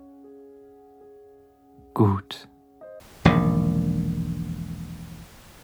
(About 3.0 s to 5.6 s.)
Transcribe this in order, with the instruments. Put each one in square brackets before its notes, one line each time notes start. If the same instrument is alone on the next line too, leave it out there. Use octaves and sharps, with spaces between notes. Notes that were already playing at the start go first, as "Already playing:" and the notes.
[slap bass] E1 A#1 G#2 D#3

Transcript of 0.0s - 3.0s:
Gut.